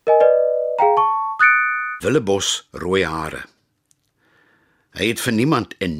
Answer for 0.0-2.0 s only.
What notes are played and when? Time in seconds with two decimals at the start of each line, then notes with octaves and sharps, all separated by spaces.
0.07 A#4 D#5 G#5
0.20 B4 D5 D#5
0.79 G#4 F5 G5 A#5
0.97 A5 C#6
1.39 D#6 F#6 A6 C#7 D7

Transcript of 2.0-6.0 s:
willebos rooi hare. Hy het vir niemand en